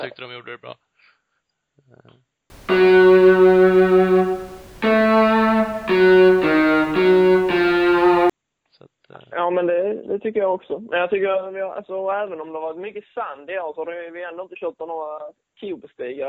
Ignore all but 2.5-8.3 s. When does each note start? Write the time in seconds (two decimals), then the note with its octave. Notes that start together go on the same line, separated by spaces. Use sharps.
2.70 F#3
4.84 A3
5.89 F#3
6.43 D#3
6.96 F#3
7.50 F3